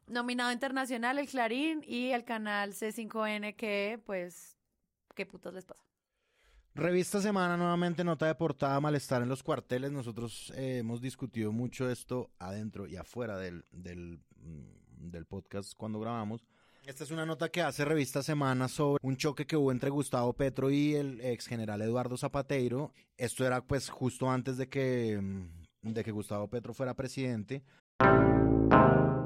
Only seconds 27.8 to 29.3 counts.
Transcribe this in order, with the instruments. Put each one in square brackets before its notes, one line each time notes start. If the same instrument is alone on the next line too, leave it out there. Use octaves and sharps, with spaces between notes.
[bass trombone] A1 [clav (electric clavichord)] C3 G3
[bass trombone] D#2 [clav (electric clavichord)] G#2 C3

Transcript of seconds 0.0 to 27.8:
Nominado internacional el Clarín y el canal C5N que pues qué putas les pasa. Revista Semana, nuevamente nota de portada, malestar en los cuarteles. Nosotros eh, hemos discutido mucho esto adentro y afuera del, del, del podcast cuando grabamos. Esta es una nota que hace Revista Semana sobre un choque que hubo entre Gustavo Petro y el ex general Eduardo Zapateiro. Esto era pues justo antes de que, mm, de que Gustavo Petro fuera presidente.